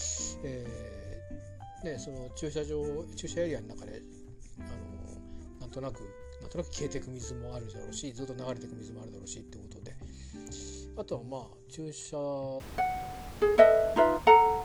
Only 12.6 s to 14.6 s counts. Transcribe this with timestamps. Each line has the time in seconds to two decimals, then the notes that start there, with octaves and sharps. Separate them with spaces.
12.78 F#5
13.42 G#4
13.58 A4 B4 D#5 E5
13.96 D#4 F4 B4 E5
14.27 A4 F#5 A#5